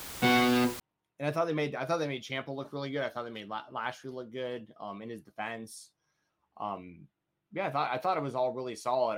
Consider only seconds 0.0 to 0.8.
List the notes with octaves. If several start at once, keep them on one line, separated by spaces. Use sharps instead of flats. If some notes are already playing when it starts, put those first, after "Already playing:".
B2 F#5